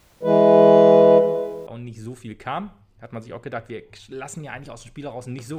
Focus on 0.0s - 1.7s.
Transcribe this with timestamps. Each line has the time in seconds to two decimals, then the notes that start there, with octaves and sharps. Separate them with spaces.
0.23 E3 G#3 B4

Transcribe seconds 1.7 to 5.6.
auch nicht so viel kam. Hat man sich auch gedacht, wir lassen ja eigentlich aus dem Spiel heraus nicht so